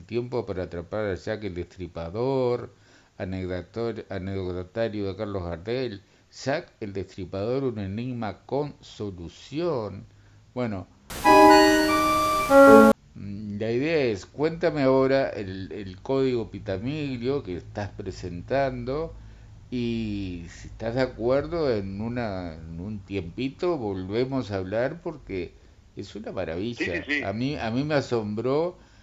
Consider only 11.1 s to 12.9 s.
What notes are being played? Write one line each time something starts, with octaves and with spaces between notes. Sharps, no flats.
D4 D#4 G4 G#5 B5
A#5 F#6
D6
C#4
A3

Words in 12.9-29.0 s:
la idea es, cuéntame ahora el, código Pitamiglio que estás presentando y si estás de acuerdo en, una, en un tiempito volvemos a hablar porque es una maravilla. A, mí, a mí me asombró